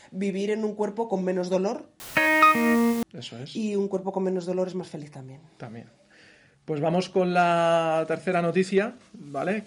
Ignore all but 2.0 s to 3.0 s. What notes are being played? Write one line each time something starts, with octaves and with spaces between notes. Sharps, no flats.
D#4 C#5
D#6
A#3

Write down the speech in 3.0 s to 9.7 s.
Eso es. Y un cuerpo con menos dolor es más feliz también. También. Pues vamos con la tercera noticia, ¿vale?